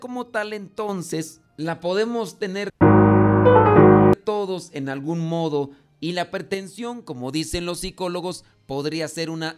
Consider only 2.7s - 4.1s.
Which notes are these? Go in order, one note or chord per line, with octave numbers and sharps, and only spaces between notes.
G#1 G#2 D#3 F#3
B4
A4
G#4
G#1 G#2 D#3 F#3 F#4